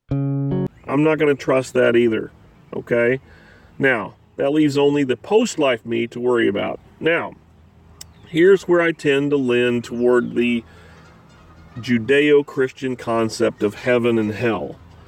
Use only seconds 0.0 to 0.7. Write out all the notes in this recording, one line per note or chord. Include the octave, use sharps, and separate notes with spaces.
C#3
F#3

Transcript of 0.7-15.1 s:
I'm not going to trust that either. Okay? Now, that leaves only the post life me to worry about. Now, here's where I tend to lean toward the Judeo Christian concept of heaven and hell.